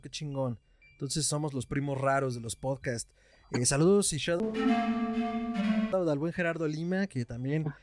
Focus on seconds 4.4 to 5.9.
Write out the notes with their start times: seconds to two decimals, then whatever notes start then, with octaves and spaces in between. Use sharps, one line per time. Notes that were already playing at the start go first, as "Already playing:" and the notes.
Already playing: A3
4.55 C4
4.67 A#3
5.14 A#3
5.55 G3
5.63 A3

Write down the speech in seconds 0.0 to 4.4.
qué chingón. Entonces somos los primos raros de los podcasts. Eh, saludos y shout